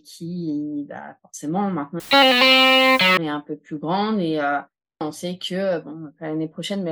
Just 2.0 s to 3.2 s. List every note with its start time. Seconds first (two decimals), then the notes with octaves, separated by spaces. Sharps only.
2.13 C#4
2.22 C4
2.31 B3
2.41 C4
3.01 F#3